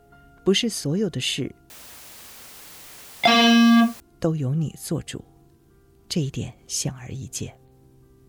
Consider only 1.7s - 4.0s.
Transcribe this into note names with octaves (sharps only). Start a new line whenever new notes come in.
A#3 F5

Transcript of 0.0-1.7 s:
不是所有的事